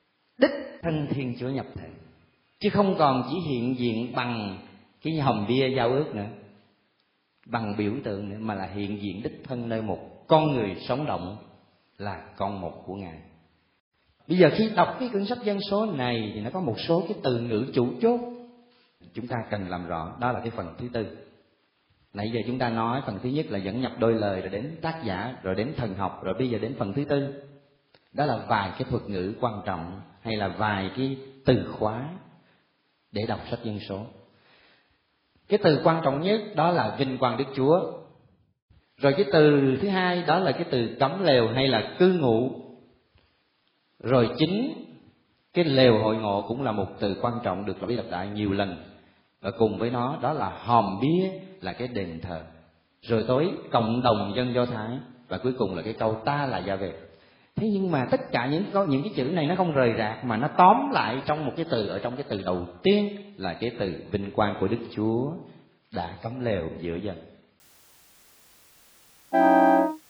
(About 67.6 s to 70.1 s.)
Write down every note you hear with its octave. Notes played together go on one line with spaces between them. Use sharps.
F#3 C#4 D#4 E4 G5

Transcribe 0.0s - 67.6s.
Đích thân thiên chúa nhập thể. Chứ không còn chỉ hiện diện bằng cái hồng bia giao ước nữa. Bằng biểu tượng nữa, mà là hiện diện đích thân nơi một. Con người sống động là con một của ngài. Bây giờ khi đọc cái cuốn sách dân số này thì nó có một số cái từ ngữ chủ chốt. Chúng ta cần làm rõ, đó là cái phần thứ tư. Nãy giờ chúng ta nói phần thứ nhất là dẫn nhập đôi lời, rồi đến tác giả, rồi đến thần học, rồi bây giờ đến phần thứ tư. Đó là vài cái thuật ngữ quan trọng, hay là vài cái từ khóa để đọc sách dân số cái từ quan trọng nhất đó là vinh quang đức chúa. Rồi cái từ thứ hai đó là cái từ cấm lều hay là cư ngụ. Rồi chính cái lều hội ngộ cũng là một từ quan trọng được lặp đi lặp lại nhiều lần. Và cùng với nó, đó là hòm bia là cái đền thờ. Rồi tối, cộng đồng dân do thái. Và cuối cùng là cái câu ta là gia về thế nhưng mà tất cả những có những cái chữ này nó không rời rạc, mà nó tóm lại trong một cái từ, ở trong cái từ đầu tiên là cái từ vinh quang của đức chúa đã cấm lều giữa dân.